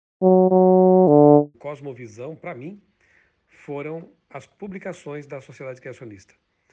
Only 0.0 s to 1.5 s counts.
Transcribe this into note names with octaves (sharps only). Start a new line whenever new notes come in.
F#3
F#3
D3